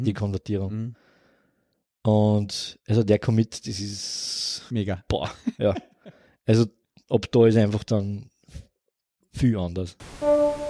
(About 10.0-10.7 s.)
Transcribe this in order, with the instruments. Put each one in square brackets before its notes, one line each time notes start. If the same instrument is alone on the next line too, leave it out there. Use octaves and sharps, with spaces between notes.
[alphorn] D4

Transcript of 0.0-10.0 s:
die Konvertierung. Mhm. Und also der Commit, das ist, Mega. boah, ja. Also ab da ist einfach dann viel anders.